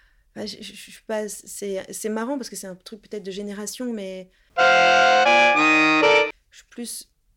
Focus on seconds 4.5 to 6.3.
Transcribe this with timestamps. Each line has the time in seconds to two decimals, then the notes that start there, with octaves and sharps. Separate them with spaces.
4.59 C5 F5 F#5
5.26 D5 G#5
5.56 D#3 D#6
6.02 A4 A#4 D5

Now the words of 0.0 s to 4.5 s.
Enfin, je, suis pas. C'est c'est marrant parce que c'est un truc peut-être de génération, mais